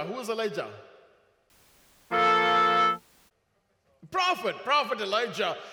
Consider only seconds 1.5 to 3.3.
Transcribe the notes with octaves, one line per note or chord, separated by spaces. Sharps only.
F3 A#3 A4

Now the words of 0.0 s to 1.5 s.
Who is Elijah?